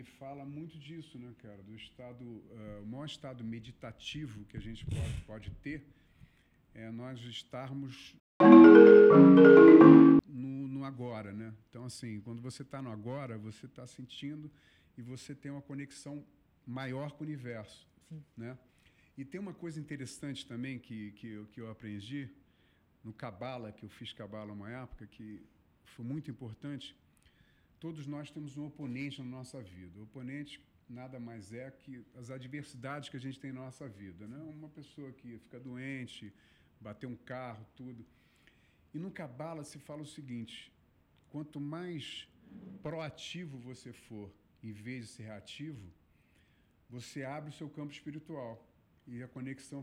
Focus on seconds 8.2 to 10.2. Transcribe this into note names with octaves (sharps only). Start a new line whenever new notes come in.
E3 G#3 B3 E4
E4
G#4
A#4
G#4
D#3 F#3 C#4
A#4
G#4
E4
D#4
D#3 A#3 C#4 E4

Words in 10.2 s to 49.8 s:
no, no agora, né? Então, assim, quando você está no agora, você está sentindo e você tem uma conexão maior com o universo, Sim. né? E tem uma coisa interessante também que, que, eu, que eu aprendi no Cabala, que eu fiz Cabala uma época, que foi muito importante. Todos nós temos um oponente na nossa vida. O oponente nada mais é que as adversidades que a gente tem na nossa vida, né? Uma pessoa que fica doente, bater um carro, tudo. E no Cabala se fala o seguinte: quanto mais proativo você for, em vez de ser reativo, você abre o seu campo espiritual e a conexão